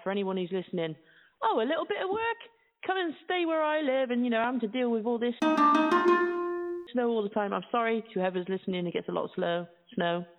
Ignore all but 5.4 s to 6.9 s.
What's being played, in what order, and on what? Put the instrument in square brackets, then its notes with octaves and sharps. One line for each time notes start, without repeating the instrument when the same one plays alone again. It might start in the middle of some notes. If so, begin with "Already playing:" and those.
[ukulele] D#4
D4
D#4
F4
F4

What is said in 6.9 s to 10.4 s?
snow all the time. I'm sorry to whoever's listening. It gets a lot of slow snow.